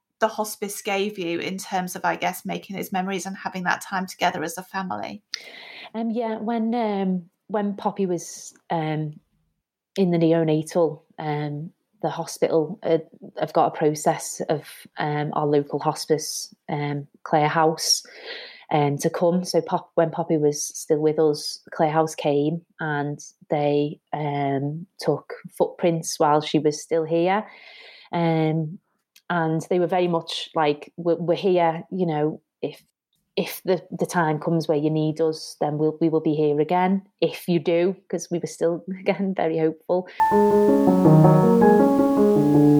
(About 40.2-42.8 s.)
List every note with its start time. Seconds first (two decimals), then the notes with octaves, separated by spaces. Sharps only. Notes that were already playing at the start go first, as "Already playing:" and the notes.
Already playing: A5
40.31 G#3
40.50 G#3
40.68 C#4
40.87 F#3
41.05 D#3
41.24 F#3
41.43 A#3
41.61 G#3 G#5
41.79 C#4
41.99 C#4
42.17 G#3
42.36 D3
42.54 D3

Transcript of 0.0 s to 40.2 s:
the hospice gave you in terms of i guess making those memories and having that time together as a family? Um yeah when um when poppy was um in the neonatal, um, the hospital uh, have got a process of um, our local hospice, um, Claire House, um, to come. So Pop, when Poppy was still with us, Claire House came and they um, took footprints while she was still here. Um, and they were very much like, we're, we're here, you know, if if the, the time comes where you need us, then we'll, we will be here again. If you do, because we were still, again, very hopeful.